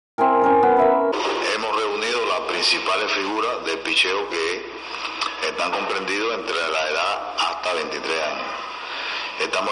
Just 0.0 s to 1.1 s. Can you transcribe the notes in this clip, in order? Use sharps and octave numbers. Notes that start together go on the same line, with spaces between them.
C4 E4 G#4 A#4
C#4 A#4 A#5
B3
A#4 E5 B5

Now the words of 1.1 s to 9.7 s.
hemos reunido las principales figuras del picheo que están comprendidos entre la edad hasta 23 años. Estamos